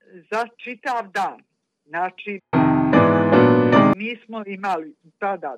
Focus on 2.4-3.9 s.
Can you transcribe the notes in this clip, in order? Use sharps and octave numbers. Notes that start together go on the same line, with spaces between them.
F2 C3 D#3
G#2 E3 G#3 B3 D5
A#2 F#3 B3 D4
C3 D#3 G#3 D5